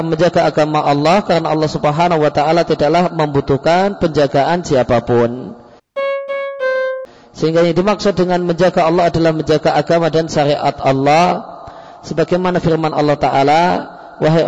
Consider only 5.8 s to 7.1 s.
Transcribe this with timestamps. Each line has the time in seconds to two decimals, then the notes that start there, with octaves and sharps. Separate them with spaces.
5.97 C#5
6.29 C#5
6.61 C5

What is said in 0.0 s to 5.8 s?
menjaga agama Allah karena Allah Subhanahu wa taala tidaklah membutuhkan penjagaan siapa pun.